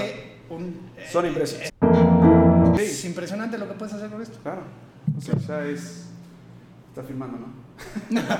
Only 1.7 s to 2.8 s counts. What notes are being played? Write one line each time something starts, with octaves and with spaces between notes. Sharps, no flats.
F2 E3 A#3 E4
F2 E3 A#3 E4
A#2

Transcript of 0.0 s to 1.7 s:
Que Son impresionantes.